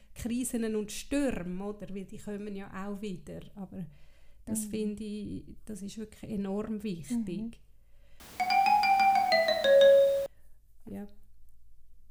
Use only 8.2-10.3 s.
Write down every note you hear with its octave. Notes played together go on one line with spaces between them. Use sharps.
F#5
G5
G#5
G5
G5
F#5
E5
D#5
C#5
C#5